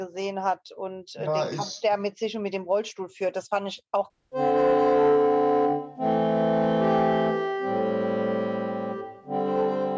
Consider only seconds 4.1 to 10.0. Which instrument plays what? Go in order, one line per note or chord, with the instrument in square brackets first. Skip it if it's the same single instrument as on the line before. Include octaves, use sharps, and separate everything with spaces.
[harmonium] D3 C4 C5
C5
C5
A4
E3 A3 C4
G4
A2 G3 C4
D3 G3 C4
C5
A4
C5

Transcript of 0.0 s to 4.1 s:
gesehen hat und äh, ja, den Kampf, der mit sich und mit dem Rollstuhl führt. Das fand ich auch